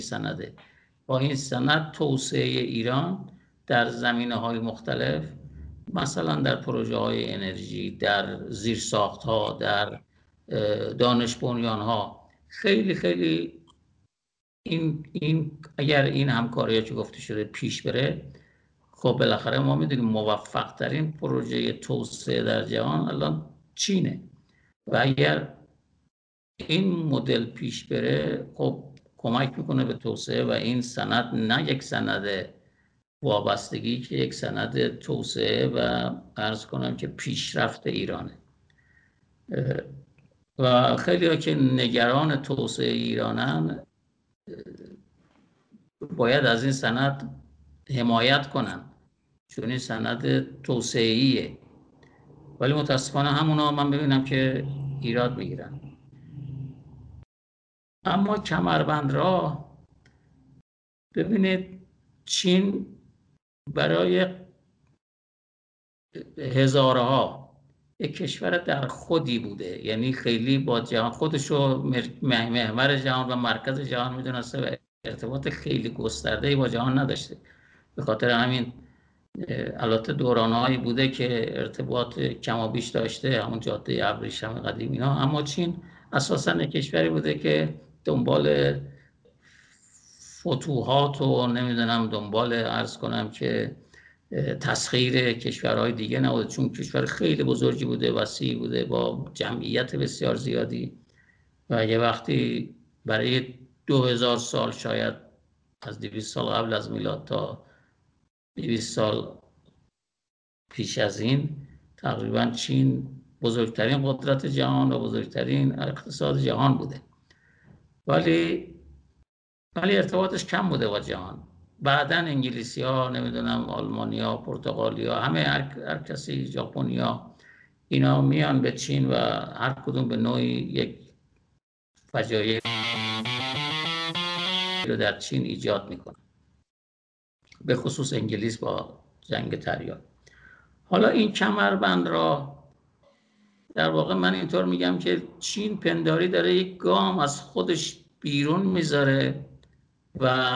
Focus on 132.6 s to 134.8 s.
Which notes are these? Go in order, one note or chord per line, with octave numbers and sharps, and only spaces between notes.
A#2
A2
A#2
A2
B2
C3
D3
D#3
E3
F3
F3
F#3